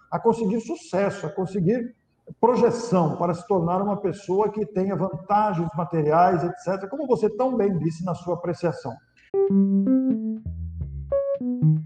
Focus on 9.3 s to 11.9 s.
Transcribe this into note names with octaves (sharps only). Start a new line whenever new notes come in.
G4
G3
C4
A3
E2
C#2
C#5
B3
D#3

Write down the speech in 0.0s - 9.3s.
a conseguir sucesso, a conseguir projeção para se tornar uma pessoa que tenha vantagens materiais, etc., como você tão bem disse na sua apreciação.